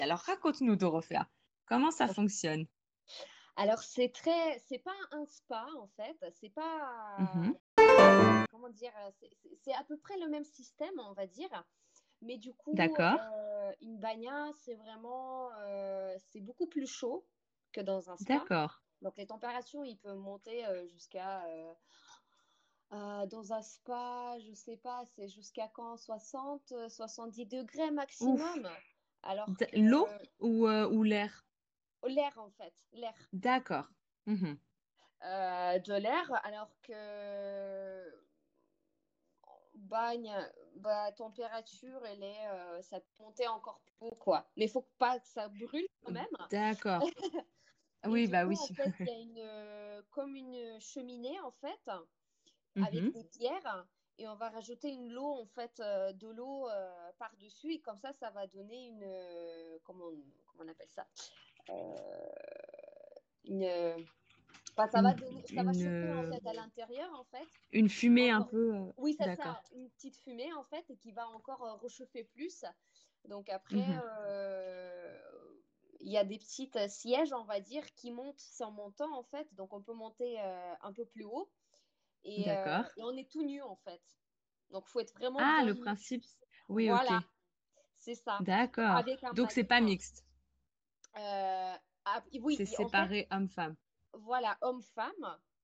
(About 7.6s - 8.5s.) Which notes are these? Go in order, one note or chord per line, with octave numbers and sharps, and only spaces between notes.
A4
C5
G3 D5
A2